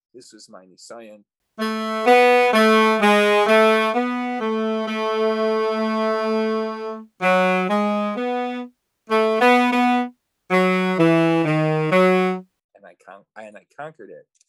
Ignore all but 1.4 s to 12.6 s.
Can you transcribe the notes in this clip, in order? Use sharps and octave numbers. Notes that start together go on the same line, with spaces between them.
A3
B3
A3
G#3
A3
B3
A3
A3
F#3
G#3
B3
A3
B3
B3
F#3
E3
D#3
F#3